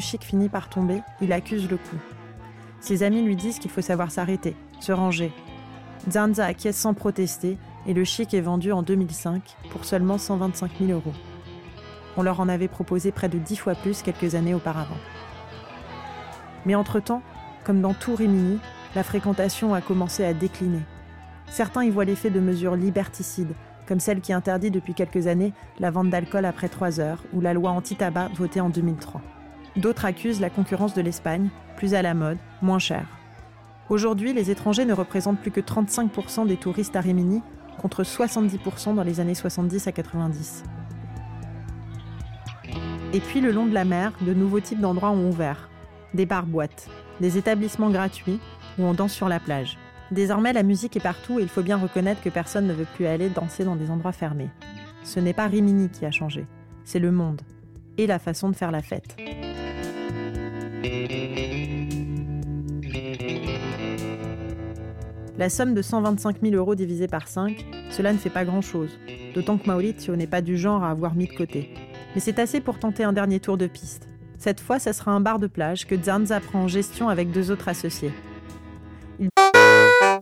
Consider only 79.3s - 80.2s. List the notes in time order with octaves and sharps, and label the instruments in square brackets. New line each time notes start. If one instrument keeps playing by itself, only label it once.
[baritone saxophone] G4
[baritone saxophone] A2 [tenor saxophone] B4
[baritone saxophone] G3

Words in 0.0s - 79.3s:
chic finit par tomber, il accuse le coup. Ses amis lui disent qu'il faut savoir s'arrêter, se ranger. Zanza acquiesce sans protester et le chic est vendu en 2005 pour seulement 125 000 euros. On leur en avait proposé près de 10 fois plus quelques années auparavant. Mais entre-temps, comme dans tout Rimini, la fréquentation a commencé à décliner. Certains y voient l'effet de mesures liberticides, comme celle qui interdit depuis quelques années la vente d'alcool après 3 heures ou la loi anti-tabac votée en 2003. D'autres accusent la concurrence de l'Espagne, plus à la mode, moins chère. Aujourd'hui, les étrangers ne représentent plus que 35% des touristes à Rimini, contre 70% dans les années 70 à 90. Et puis le long de la mer, de nouveaux types d'endroits ont ouvert. Des bars-boîtes, des établissements gratuits où on danse sur la plage. Désormais, la musique est partout et il faut bien reconnaître que personne ne veut plus aller danser dans des endroits fermés. Ce n'est pas Rimini qui a changé, c'est le monde et la façon de faire la fête. La somme de 125 000 euros divisée par 5, cela ne fait pas grand-chose, d'autant que Maurizio n'est pas du genre à avoir mis de côté. Mais c'est assez pour tenter un dernier tour de piste. Cette fois, ce sera un bar de plage que Zanza prend en gestion avec deux autres associés. Il